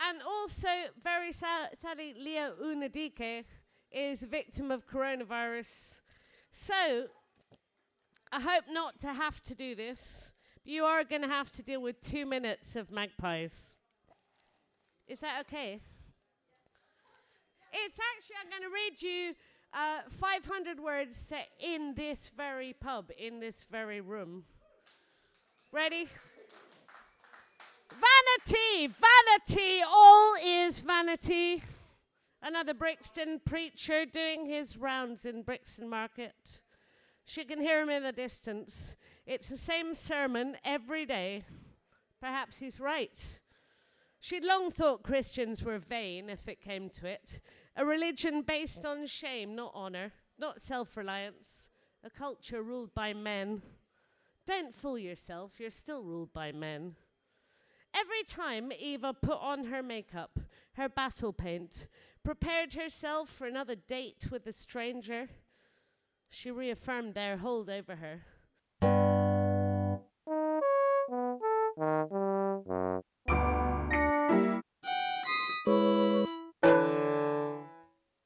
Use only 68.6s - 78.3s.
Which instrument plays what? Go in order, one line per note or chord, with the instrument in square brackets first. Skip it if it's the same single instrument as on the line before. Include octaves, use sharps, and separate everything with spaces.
[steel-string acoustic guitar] G2 B3
[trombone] D#4
C#5
B3
A4
D#3
G3
F#2
[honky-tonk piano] G1 D6 D7 [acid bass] D2 [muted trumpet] B3
[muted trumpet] D4 [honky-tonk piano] A#6 C#7
[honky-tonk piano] G3 A#3 E4
[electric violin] F#5 G5
[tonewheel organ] C6 [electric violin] D#6 B6
[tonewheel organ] G#3 B4 C#5 [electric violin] E4 B5
[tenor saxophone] D3 [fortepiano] E3 [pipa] D4 B4 A5 [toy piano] C#5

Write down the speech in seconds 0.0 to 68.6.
and also, very sa- sadly, Leo Unadike is a victim of coronavirus. So, I hope not to have to do this. You are going to have to deal with two minutes of magpies. Is that okay? It's actually, I'm going to read you uh, 500 words set in this very pub, in this very room. Ready? Vanity, vanity, all is vanity. Another Brixton preacher doing his rounds in Brixton Market. She can hear him in the distance. It's the same sermon every day. Perhaps he's right. She'd long thought Christians were vain if it came to it. A religion based on shame, not honour, not self reliance. A culture ruled by men. Don't fool yourself, you're still ruled by men. Every time Eva put on her makeup, her battle paint, prepared herself for another date with a stranger, she reaffirmed their hold over her.